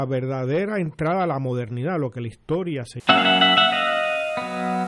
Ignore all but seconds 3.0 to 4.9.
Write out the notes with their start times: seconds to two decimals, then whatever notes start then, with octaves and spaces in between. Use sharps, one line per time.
3.09 F#3 A#3 C#4 E5 F#5
3.18 F5
3.25 E5 F#5
3.41 E5 F#5
3.57 E5 F#5
3.72 D#5 F5
4.37 F#3 B3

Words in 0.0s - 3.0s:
verdadera entrada a la modernidad, lo que la historia se